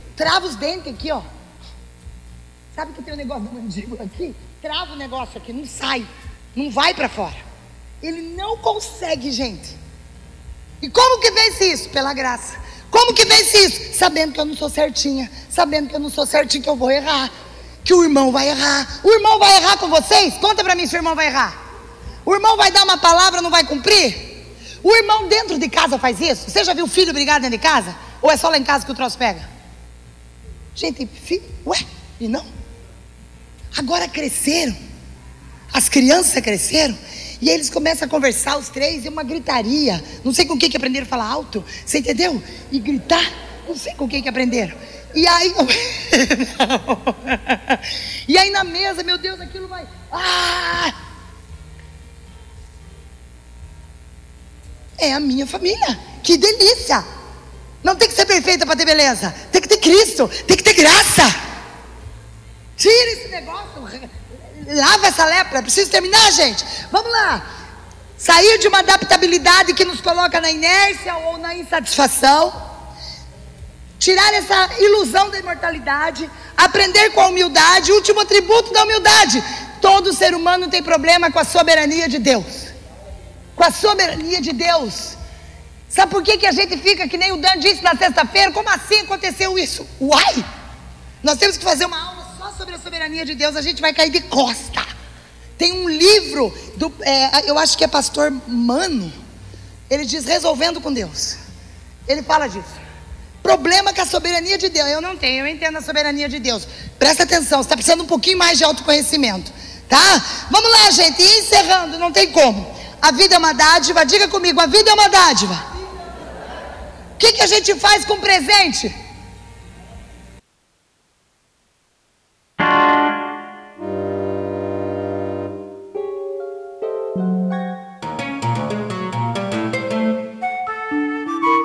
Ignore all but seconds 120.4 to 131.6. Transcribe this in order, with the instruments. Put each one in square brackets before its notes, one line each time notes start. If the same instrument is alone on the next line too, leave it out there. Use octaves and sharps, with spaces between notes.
[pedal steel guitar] G#3 D4 F4 F#4
[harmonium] G2 G3 D#4 F4
[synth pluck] G4 G#4 C#5
F5
G4 A4 C5 D#5 E5
F#3 C5 F#5
F#5 G5 C#6 G#6 A#6
[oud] D#2
C#4
A#2
D2
G#3
F#3
A#2
G3
A2
C5
A3
[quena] F#5
[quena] A4 [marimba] E6
[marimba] D4
[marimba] E4 [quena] D6
[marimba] E4 A#4 [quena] B5 [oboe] C#6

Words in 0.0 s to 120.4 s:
trava os dentes aqui, ó. Sabe que tem um negócio da mandíbula aqui? Trava o negócio aqui, não sai, não vai para fora. Ele não consegue, gente. E como que vence isso? Pela graça. Como que vence isso? Sabendo que eu não sou certinha, sabendo que eu não sou certinho, que eu vou errar, que o irmão vai errar. O irmão vai errar com vocês? Conta para mim se o irmão vai errar. O irmão vai dar uma palavra, não vai cumprir? O irmão dentro de casa faz isso? Você já viu filho brigar dentro de casa? Ou é só lá em casa que o troço pega? Gente, filho, ué, e não? Agora cresceram. As crianças cresceram. E eles começam a conversar, os três, e uma gritaria. Não sei com o que, aprenderam a falar alto. Você entendeu? E gritar. Não sei com o que, que aprenderam. E aí. e aí na mesa, meu Deus, aquilo vai. Ah! É a minha família. Que delícia! Não tem que ser perfeita para ter beleza. Tem que ter Cristo. Tem que ter graça. Tira esse negócio. Lava essa lepra. Preciso terminar, gente. Vamos lá. Sair de uma adaptabilidade que nos coloca na inércia ou na insatisfação. Tirar essa ilusão da imortalidade. Aprender com a humildade. Último atributo da humildade. Todo ser humano tem problema com a soberania de Deus com a soberania de Deus. Sabe por que, que a gente fica que nem o Dan disse na sexta-feira? Como assim aconteceu isso? Uai! Nós temos que fazer uma aula só sobre a soberania de Deus, a gente vai cair de costa. Tem um livro, do, é, eu acho que é pastor Mano, ele diz Resolvendo com Deus. Ele fala disso. Problema com a soberania de Deus. Eu não tenho, eu entendo a soberania de Deus. Presta atenção, você está precisando um pouquinho mais de autoconhecimento. Tá? Vamos lá, gente. E encerrando, não tem como. A vida é uma dádiva. Diga comigo, a vida é uma dádiva. O que, que a gente faz com presente?